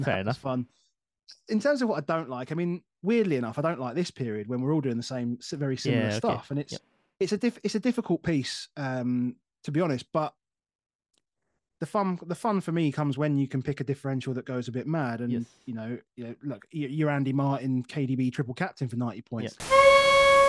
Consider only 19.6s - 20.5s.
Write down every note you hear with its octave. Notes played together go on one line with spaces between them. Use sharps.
C#5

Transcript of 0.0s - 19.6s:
Fair that enough. fun. in terms of what I don't like, I mean, weirdly enough, I don't like this period when we're all doing the same, very similar Yeah, okay. stuff, and it's Yep. it's a diff, it's a difficult piece, um, to be honest. But the fun, the fun for me comes when you can pick a differential that goes a bit mad, and Yes. you know, you know, look, you- you're Andy Martin, KDB triple captain for ninety points,